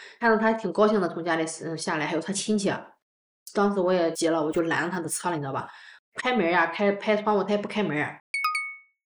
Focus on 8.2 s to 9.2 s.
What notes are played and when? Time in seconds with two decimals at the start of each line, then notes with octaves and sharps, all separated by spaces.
8.34 C#7
8.44 D#6
8.55 C#7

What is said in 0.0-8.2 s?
看到他挺高兴的从家里下来，还有他亲戚。当时我也急了，我就拦着他的车了，你知道吧？开门呀，开拍窗户，他也不开门，